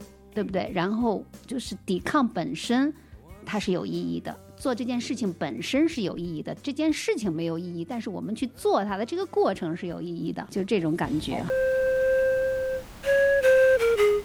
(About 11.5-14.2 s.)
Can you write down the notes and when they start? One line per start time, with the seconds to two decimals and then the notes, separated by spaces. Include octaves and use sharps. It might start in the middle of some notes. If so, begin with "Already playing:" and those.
Already playing: C5
13.05 C#5
13.42 C5
13.79 A#4
13.97 G#4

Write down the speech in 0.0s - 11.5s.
对不对？然后就是抵抗本身它是有意义的，做这件事情本身是有意义的，这件事情没有意义，但是我们去做它的这个过程是有意义的，就这种感觉哈。